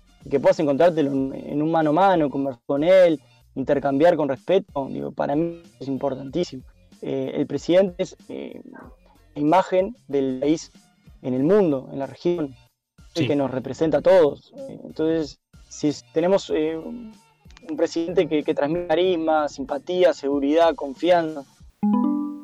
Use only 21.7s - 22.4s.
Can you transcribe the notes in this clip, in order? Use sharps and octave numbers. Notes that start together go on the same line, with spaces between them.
G#3
B3
D4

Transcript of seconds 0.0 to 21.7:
que puedas encontrártelo en un mano a mano, conversar con él, intercambiar con respeto, digo, para mí es importantísimo. el presidente es imagen del país en el mundo, en la región, que nos representa a todos. Entonces, si tenemos eh, un presidente que, transmite carisma, simpatía, seguridad, confianza,